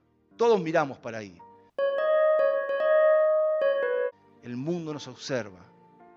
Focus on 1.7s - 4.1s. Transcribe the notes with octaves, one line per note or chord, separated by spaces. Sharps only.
C#5
D#5
C#5
C#5
D#5
C#5
B4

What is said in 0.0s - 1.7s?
Todos miramos para ahí.